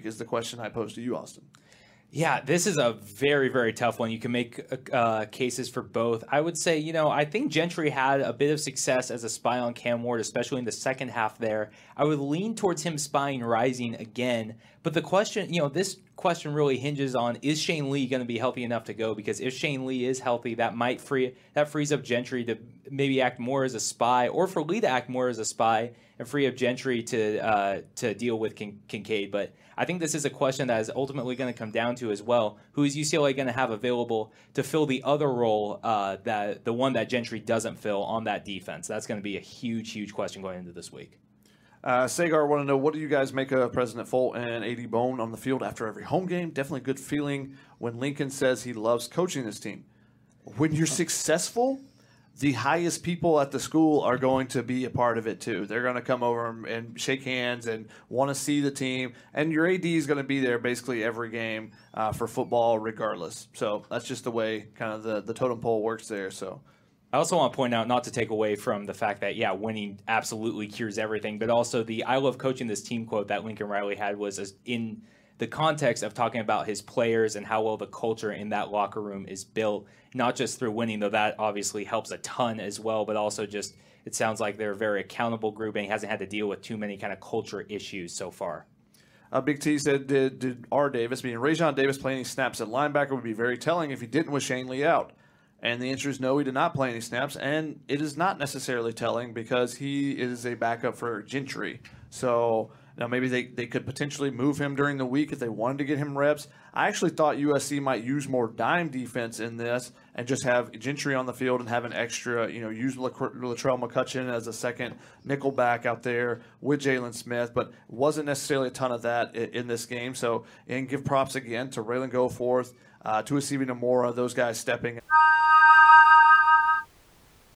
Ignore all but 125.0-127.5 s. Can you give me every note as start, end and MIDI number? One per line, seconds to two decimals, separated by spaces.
125.11 126.78 82
125.11 126.78 87
125.11 126.78 91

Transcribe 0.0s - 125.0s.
Is the question I pose to you, Austin. Yeah, this is a very, very tough one. You can make uh, cases for both. I would say, you know, I think Gentry had a bit of success as a spy on Cam Ward, especially in the second half there. I would lean towards him spying Rising again. But the question, you know, this question really hinges on is Shane Lee going to be healthy enough to go? Because if Shane Lee is healthy, that might free that frees up Gentry to maybe act more as a spy, or for Lee to act more as a spy and free up Gentry to uh, to deal with Kin- Kincaid. But I think this is a question that is ultimately going to come down to as well: who is UCLA going to have available to fill the other role uh, that the one that Gentry doesn't fill on that defense? That's going to be a huge, huge question going into this week. Uh, Sagar, want to know what do you guys make of President Folt and AD Bohn on the field after every home game? Definitely good feeling when Lincoln says he loves coaching this team. When you're successful, the highest people at the school are going to be a part of it too. They're going to come over and shake hands and want to see the team. And your AD is going to be there basically every game uh, for football, regardless. So that's just the way kind of the, the totem pole works there. So I also want to point out, not to take away from the fact that, yeah, winning absolutely cures everything, but also the I love coaching this team quote that Lincoln Riley had was in the context of talking about his players and how well the culture in that locker room is built, not just through winning, though that obviously helps a ton as well, but also just it sounds like they're a very accountable group and he hasn't had to deal with too many kind of culture issues so far. Uh, Big T said, did, did R. Davis, meaning Raesjon Davis, play any snaps at linebacker would be very telling if he didn't with Shane Lee out. And the answer is no, he did not play any snaps. And it is not necessarily telling because he is a backup for Gentry. So now maybe they, they could potentially move him during the week if they wanted to get him reps. I actually thought USC might use more dime defense in this and just have Gentry on the field and have an extra, you know, use Latrell McCutchin as a second nickel back out there with Jaylin Smith, but wasn't necessarily a ton of that in, this game. So, and give props again to Ralen Goforth uh, to Asivi Nomura, those guys stepping